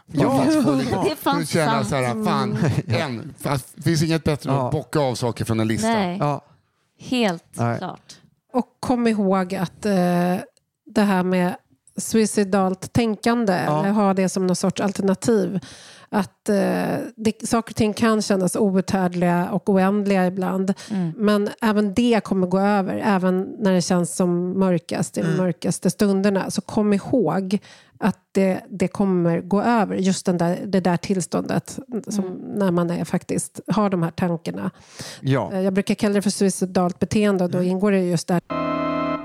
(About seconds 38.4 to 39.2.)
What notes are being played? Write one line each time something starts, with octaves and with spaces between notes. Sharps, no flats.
E2 C4 D4 D#5 E5 C6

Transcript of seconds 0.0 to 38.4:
Ja. Det är fan för att känna sant. så här, fan, en. Fast det finns inget bättre än Ja. att bocka av saker från en lista. Nej, Ja, helt Nej. klart. Och kom ihåg att eh, det här med suicidalt tänkande, Ja. eller ha det som någon sorts alternativ. Att eh, det, saker och ting kan kännas outhärdliga och oändliga ibland. Men även det kommer gå över, även när det känns som mörkast, i de mörkaste stunderna. Så kom ihåg att det, det kommer gå över, just den där, det där tillståndet, som, när man är, faktiskt har de här tankarna. ja. Eh, Jag brukar kalla det för suicidalt beteende och då ingår det just det här